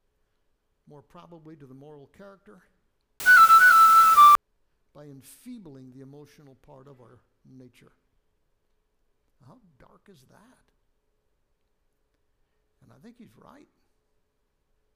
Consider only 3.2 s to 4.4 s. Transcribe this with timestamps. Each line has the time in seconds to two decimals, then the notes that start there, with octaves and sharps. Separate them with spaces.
3.26 F#6
3.37 E6
3.48 E6
3.59 F#6
3.71 E6
4.16 D6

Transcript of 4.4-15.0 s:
by enfeebling the emotional part of our nature. How dark is that? And I think he's right.